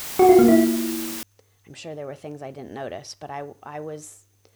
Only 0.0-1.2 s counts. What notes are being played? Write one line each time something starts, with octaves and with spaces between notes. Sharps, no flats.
F#4
F4
A#3
E4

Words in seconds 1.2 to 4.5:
I'm sure there were things I didn't notice, but I, I was